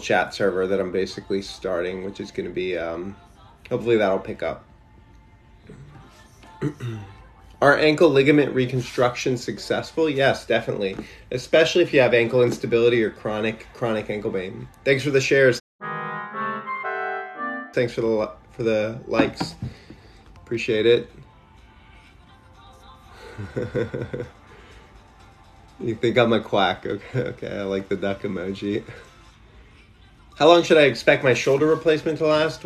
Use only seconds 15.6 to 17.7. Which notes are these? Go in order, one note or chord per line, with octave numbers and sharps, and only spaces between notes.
B2 D#3 E3 G3 G#3
C3 G#3 A3
C6
G4 A4 D#5 E5 F#5 G5
D#3 A#3 C4 D5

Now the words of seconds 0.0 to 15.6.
chat server that I'm basically starting, which is going to be. Um, hopefully that'll pick up. Are ankle ligament reconstruction successful? Yes, definitely. Especially if you have ankle instability or chronic chronic ankle pain. Thanks for the shares.